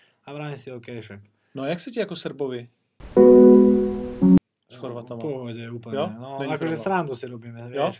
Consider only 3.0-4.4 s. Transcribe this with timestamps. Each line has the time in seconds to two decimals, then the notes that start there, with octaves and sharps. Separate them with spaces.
3.17 G#3 B3 F#4 B4
4.22 F#3 C#4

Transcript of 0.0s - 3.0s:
a vravím si, OK, však. No jak se ti jako Srbovi?